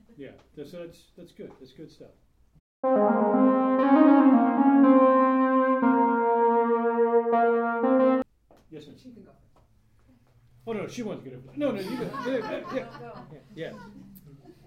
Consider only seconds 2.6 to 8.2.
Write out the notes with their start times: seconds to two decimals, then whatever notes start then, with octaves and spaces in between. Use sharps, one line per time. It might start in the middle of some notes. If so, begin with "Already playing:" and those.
2.83 C4
2.96 G#3
3.08 A#3
3.21 G#3
3.34 C4
3.78 C4
3.83 C#4
3.96 D#4
4.07 C#4
4.20 C4
4.33 A#3
4.57 C#4
4.83 C4
5.82 A#3
7.32 A#3
7.83 C4
7.99 C4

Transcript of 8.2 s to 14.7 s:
Yes, ma'am. She can go. Oh no, she wants to get it. No, no, you go. Yeah, yeah, Go. yeah.